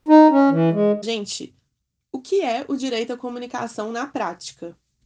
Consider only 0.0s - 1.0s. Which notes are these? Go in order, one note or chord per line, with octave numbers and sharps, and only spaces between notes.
D#4
C#4
E3
G#3